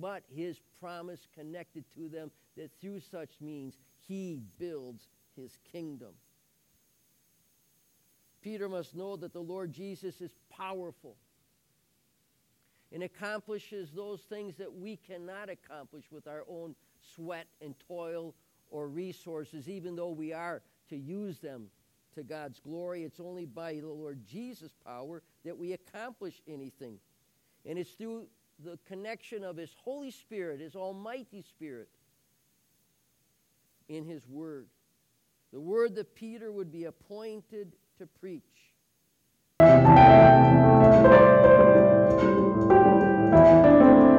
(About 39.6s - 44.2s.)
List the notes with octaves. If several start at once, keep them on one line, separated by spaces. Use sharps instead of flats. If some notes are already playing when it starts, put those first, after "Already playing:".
Already playing: E2 E5
C3
E2 A5
A3 G5
E5
E2 G5
C3
E2
A3
A2 E5
G3
C5
G3 D5
A2
A2 C5
G3
G3
A2
A2
G3
G3
A2
A2 G4
G3
G3
A2
E2 E4
E3
E2 D4
A3 C4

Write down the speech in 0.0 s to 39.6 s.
but his promise connected to them, that through such means he builds his kingdom. Peter must know that the Lord Jesus is powerful and accomplishes those things that we cannot accomplish with our own sweat and toil or resources, even though we are to use them to God's glory. It's only by the Lord Jesus' power that we accomplish anything. And it's through the connection of His Holy Spirit, His Almighty Spirit, in His Word. The Word that Peter would be appointed to preach.